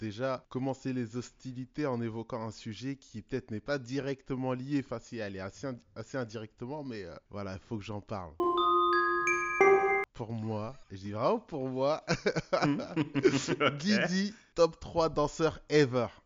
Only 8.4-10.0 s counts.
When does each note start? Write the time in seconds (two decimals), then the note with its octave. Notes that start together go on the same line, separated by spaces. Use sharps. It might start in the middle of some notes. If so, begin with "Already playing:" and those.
Already playing: F4 C6
8.58 D#6
8.93 G#6
9.27 D7
9.61 G4 C7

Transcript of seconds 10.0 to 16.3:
Pour moi, et je dis vraiment pour moi, Ok. Didi, top 3 danseur ever.